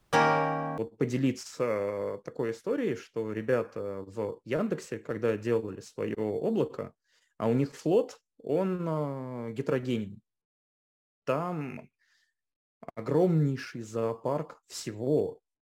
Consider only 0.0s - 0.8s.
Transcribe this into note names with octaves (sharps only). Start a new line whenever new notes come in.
D#3 A#3 C#4 G4 A#4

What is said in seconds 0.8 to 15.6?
вот поделиться такой историей, что ребята в Яндексе, когда делали свое облако, а у них флот он э, гетерогенен. Там огромнейший зоопарк всего.